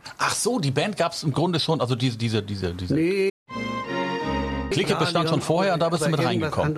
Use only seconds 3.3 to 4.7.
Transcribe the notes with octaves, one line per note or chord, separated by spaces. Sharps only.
C2 A#2 G#3 C5 C6
C#3 F#3 C#4 F4 A#4 A#5
C#2 C#3 G#3 C4 D#4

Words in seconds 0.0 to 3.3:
Ach so, die Band gab es im Grunde schon, also diese, diese, diese, diese nee,